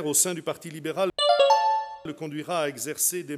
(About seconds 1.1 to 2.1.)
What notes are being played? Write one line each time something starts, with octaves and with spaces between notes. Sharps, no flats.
D5
F5
C#5
A5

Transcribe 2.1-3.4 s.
le conduira à exercer des